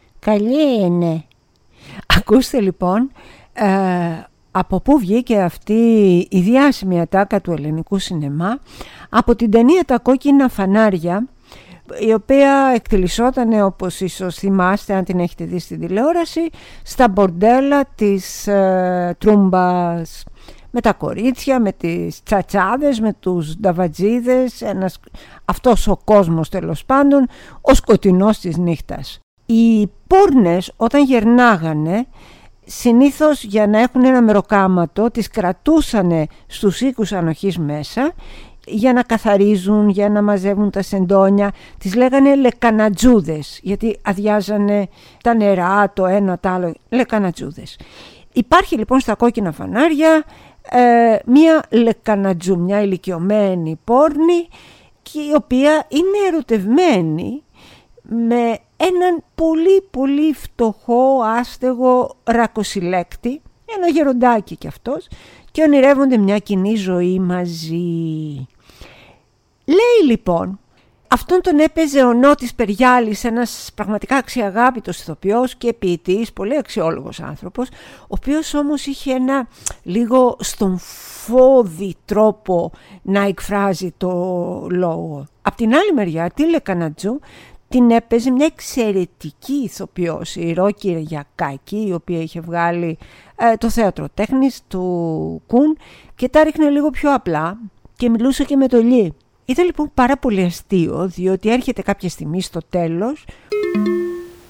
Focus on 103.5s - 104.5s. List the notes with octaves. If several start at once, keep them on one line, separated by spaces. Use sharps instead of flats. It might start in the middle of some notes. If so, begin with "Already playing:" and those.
G#4
F4
G#3
F4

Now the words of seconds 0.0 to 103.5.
Καλή είναι. Ακούστε λοιπόν, ε, από πού βγήκε αυτή η διάσημη ατάκα του ελληνικού σινεμά, από την ταινία «Τα κόκκινα φανάρια», η οποία εκτελισόταν όπως ίσως θυμάστε αν την έχετε δει στην τηλεόραση στα μπορντέλα της ε, Τρούμπας με τα κορίτσια, με τις τσατσάδες, με τους νταβατζίδες, ένας, αυτός ο κόσμος τέλος πάντων, ο σκοτεινός της νύχτας. Οι πόρνες όταν γερνάγανε, συνήθως για να έχουν ένα μεροκάματο, τις κρατούσανε στους οίκους ανοχής μέσα για να καθαρίζουν, για να μαζεύουν τα σεντόνια. Τις λέγανε λεκανατζούδες, γιατί αδειάζανε τα νερά, το ένα, το άλλο, λεκανατζούδες. Υπάρχει λοιπόν στα κόκκινα φανάρια ε, μία λεκανατζού, μια ηλικιωμένη πόρνη και η οποία είναι ερωτευμένη με έναν πολύ πολύ φτωχό άστεγο ρακοσυλέκτη ένα γεροντάκι κι αυτός και ονειρεύονται μια κοινή ζωή μαζί. Λέει λοιπόν Αυτόν τον έπαιζε ο Νότης Περιάλης, ένας πραγματικά αξιαγάπητος ηθοποιός και ποιητής, πολύ αξιόλογος άνθρωπος, ο οποίος όμως είχε ένα λίγο στον φόδι τρόπο να εκφράζει το λόγο. Απ' την άλλη μεριά, τη Λεκανατζού την έπαιζε μια εξαιρετική ηθοποιός, η Ρόκη Ρεγιακάκη, η οποία είχε βγάλει ε, το θέατρο τέχνης του Κουν και τα ρίχνε λίγο πιο απλά και μιλούσε και με το λί. Ήταν λοιπόν πάρα πολύ αστείο διότι έρχεται κάποια στιγμή στο τέλος